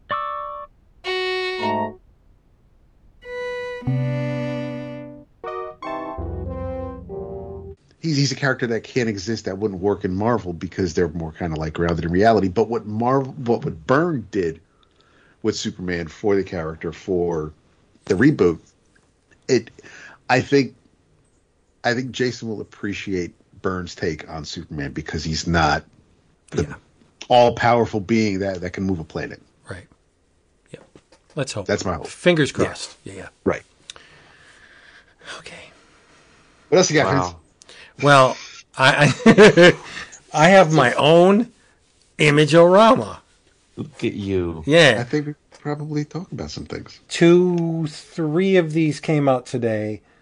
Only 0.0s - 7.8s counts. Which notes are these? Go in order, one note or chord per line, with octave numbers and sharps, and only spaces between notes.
D5 C#6 D6 E6
F#4
G#2 A3 A#5
B4
C3 B3 D4
F#4 A#4 D#5 D6
C3 E3 D#4 E5 G5 A5 C6 C#6
C2 F2 E3 F#4
F#2 C4 B4 C5
D2 A#2 F#3 G4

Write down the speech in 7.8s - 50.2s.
he's he's a character that can't exist that wouldn't work in Marvel because they're more kind of like grounded in reality. But what Marvel, what what Byrne did with Superman for the character for the reboot, it, I think, I think Jason will appreciate Byrne's take on Superman because he's not the Yeah. all powerful being that that can move a planet. Right. Yeah. Let's hope. That's my hope. Fingers crossed. Yeah. yeah. Right. Okay. What else you got? Wow. Well, I I, I have my own Imageorama. Look at you. Yeah. I think we probably talk about some things. Two, three of these came out today.